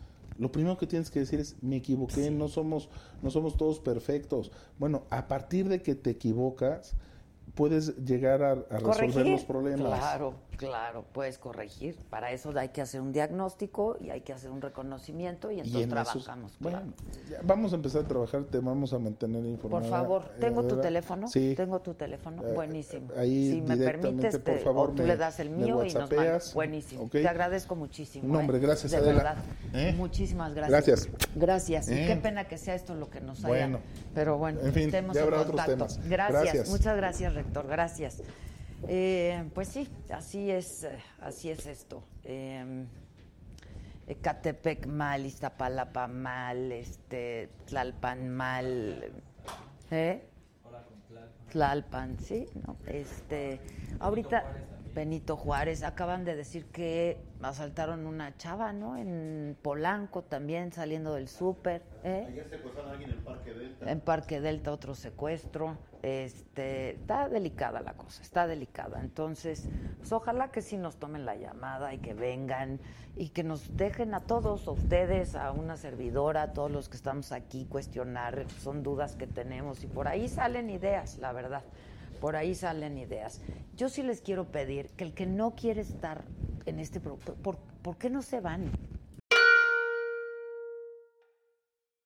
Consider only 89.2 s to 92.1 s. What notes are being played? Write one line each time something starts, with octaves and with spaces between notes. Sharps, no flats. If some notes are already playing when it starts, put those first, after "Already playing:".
A#4 F#6